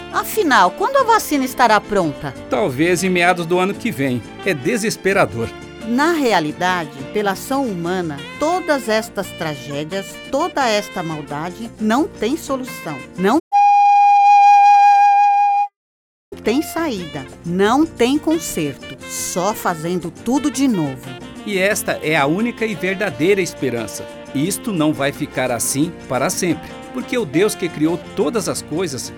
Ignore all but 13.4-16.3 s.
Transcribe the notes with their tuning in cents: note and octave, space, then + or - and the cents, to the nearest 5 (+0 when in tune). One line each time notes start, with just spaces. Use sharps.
G#5 -40